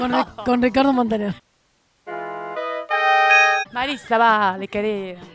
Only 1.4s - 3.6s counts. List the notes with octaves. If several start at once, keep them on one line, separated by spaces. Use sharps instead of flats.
E3 G#3 F4
E4 B4 D#5
G#4 A4 D#5 G5
G#6 D#7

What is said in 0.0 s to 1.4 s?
Con, Ri- con Ricardo Montaner.